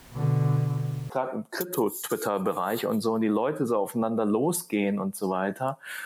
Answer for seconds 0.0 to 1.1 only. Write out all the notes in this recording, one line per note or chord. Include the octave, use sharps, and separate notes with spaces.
B2 D3